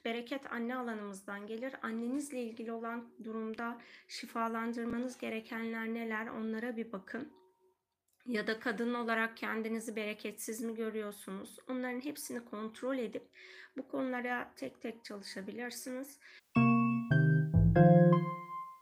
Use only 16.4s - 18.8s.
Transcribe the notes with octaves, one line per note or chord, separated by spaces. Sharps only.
C3 A#3 C#6 E7
C3 D#3 G6
A#1 G#2 E3
D#3 F3 F4 C5 F5 G#6
C6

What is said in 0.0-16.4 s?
Bereket anne alanımızdan gelir. Annenizle ilgili olan durumda şifalandırmanız gerekenler neler onlara bir bakın ya da kadın olarak kendinizi bereketsiz mi görüyorsunuz? Onların hepsini kontrol edip bu konulara tek tek çalışabilirsiniz.